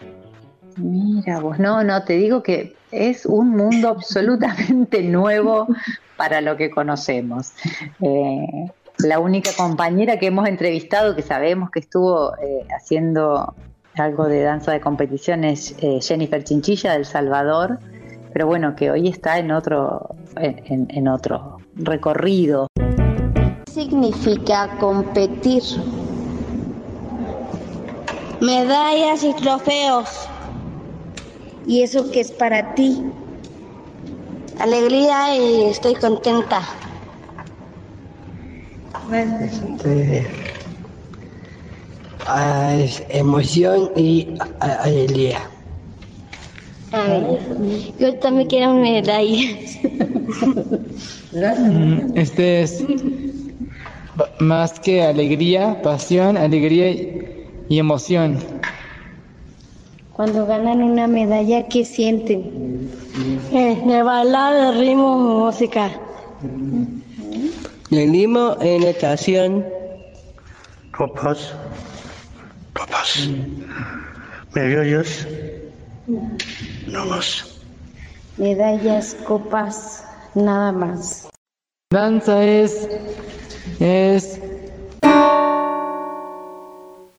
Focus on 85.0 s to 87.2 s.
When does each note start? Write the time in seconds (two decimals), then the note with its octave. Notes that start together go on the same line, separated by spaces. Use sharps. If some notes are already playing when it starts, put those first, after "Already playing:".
85.03 F#3 D4 D#4